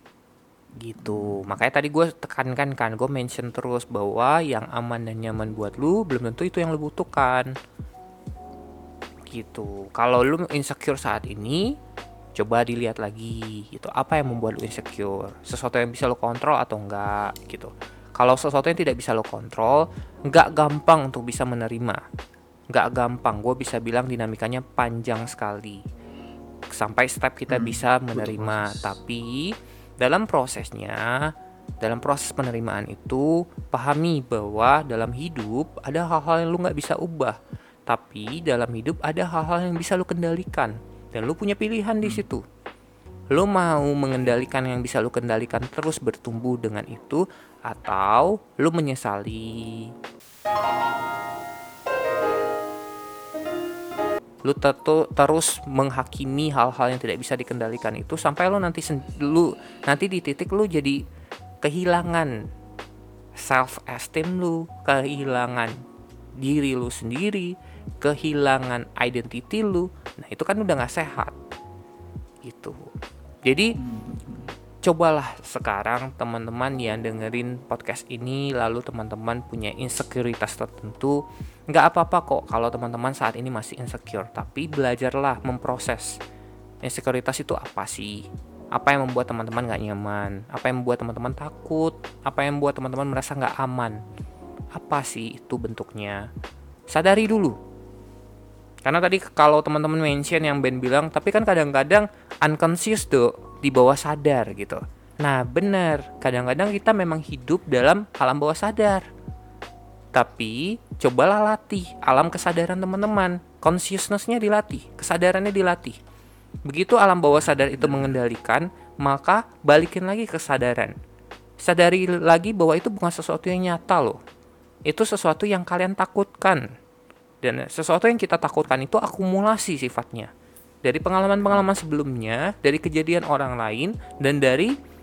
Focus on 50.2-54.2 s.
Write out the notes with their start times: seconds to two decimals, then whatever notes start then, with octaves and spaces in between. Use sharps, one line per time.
50.45 D#5 G#5
50.55 C6
50.63 F5 A#5
50.81 F5 A#5
51.86 C5 F5
52.04 A#4 D#5
52.21 D#4 G#4
53.34 D#4
53.45 F4
53.91 F4
53.98 D#4 G#4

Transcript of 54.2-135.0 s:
tetu- terus menghakimi hal-hal yang tidak bisa dikendalikan itu sampai lo nanti lu nanti di titik lo jadi kehilangan self esteem lu kehilangan diri lu sendiri kehilangan identity lu. Nah itu kan udah nggak sehat. Gitu. Jadi cobalah sekarang teman-teman yang dengerin podcast ini lalu teman-teman punya insekuritas tertentu nggak apa-apa kok kalau teman-teman saat ini masih insecure tapi belajarlah memproses. Insekuritas itu apa sih? Apa yang membuat teman-teman nggak nyaman? Apa yang membuat teman-teman takut? Apa yang membuat teman-teman merasa nggak aman? Apa sih itu bentuknya? Sadari dulu. Karena tadi kalau teman-teman mention yang Ben bilang, tapi kan kadang-kadang unconscious tuh di bawah sadar gitu. Nah benar, kadang-kadang kita memang hidup dalam alam bawah sadar. Tapi cobalah latih alam kesadaran teman-teman, consciousness-nya dilatih, kesadarannya dilatih. Begitu alam bawah sadar itu mengendalikan, maka balikin lagi kesadaran. Sadari lagi bahwa itu bukan sesuatu yang nyata loh. Itu sesuatu yang kalian takutkan dan sesuatu yang kita takutkan itu akumulasi sifatnya dari pengalaman-pengalaman sebelumnya, dari kejadian orang lain, dan dari